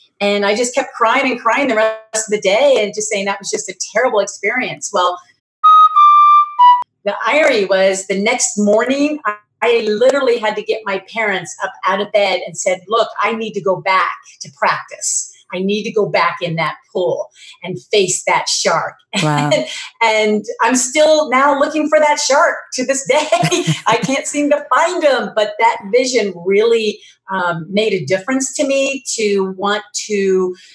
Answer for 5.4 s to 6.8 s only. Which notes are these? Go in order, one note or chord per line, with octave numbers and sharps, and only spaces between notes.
D#6
D6
B5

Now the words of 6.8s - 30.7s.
the irony was the next morning, I literally had to get my parents up out of bed and said, Look, I need to go back to practice. I need to go back in that pool and face that shark. Wow. and I'm still now looking for that shark to this day. I can't seem to find him, but that vision really um, made a difference to me to want to